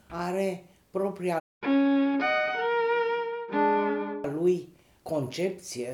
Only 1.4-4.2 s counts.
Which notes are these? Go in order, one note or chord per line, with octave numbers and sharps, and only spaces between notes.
C#4
D#5 F#5
A#4
G#3 D4